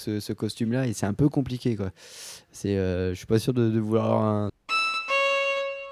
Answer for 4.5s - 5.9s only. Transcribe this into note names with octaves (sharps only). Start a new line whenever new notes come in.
E6
C#5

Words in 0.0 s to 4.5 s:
ce, ce costume-là, et c'est un peu compliqué, quoi. C'est, euh, je suis pas sûr de, de vouloir un